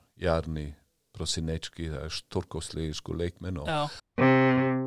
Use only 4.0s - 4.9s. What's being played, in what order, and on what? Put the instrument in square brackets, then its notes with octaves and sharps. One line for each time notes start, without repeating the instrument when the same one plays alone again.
[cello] C3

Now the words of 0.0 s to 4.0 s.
Jarni Prosinecki, það er stórkostlegi sko leikmenn og já,